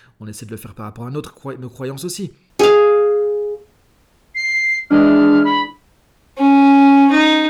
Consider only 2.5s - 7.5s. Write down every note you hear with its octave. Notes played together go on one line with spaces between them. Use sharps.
G#4 F5
C7
E3 G#3 D4 F6
B5
C#4
D#4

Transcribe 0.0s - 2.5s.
On essaie de le faire par rapport à notre, nos croyances aussi.